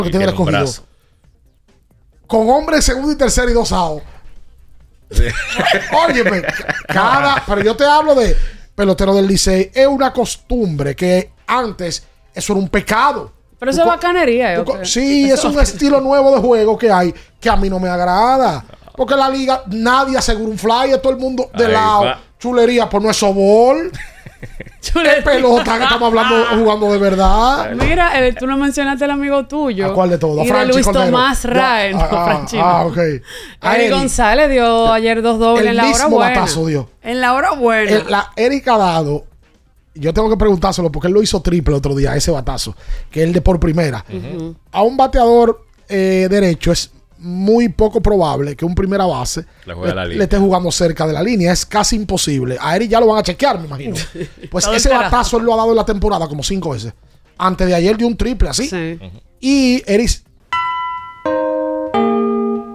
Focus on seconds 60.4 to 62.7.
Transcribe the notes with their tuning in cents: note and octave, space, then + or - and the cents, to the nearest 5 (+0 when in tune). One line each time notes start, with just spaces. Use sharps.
B5 +20 E6 +40
D#4 +0 C5 +0
A#3 -25 G#4 -45